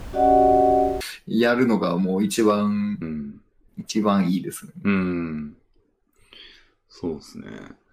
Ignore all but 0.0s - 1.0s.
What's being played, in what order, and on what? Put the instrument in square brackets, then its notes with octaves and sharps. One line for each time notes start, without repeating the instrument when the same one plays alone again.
[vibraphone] C#4 F#4 G4 D5 D#5 F#5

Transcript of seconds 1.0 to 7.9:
やるのがもう一番、うん。一番いいですね。うん。そうですね。